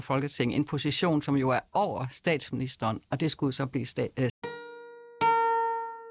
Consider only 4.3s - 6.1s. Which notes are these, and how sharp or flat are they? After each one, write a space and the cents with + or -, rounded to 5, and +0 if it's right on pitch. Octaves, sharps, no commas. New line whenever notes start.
A#4 +30
A#4 -30